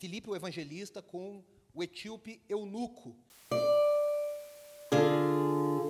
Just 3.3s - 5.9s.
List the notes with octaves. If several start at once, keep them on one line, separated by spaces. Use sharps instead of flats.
D5
D3 F4 G#4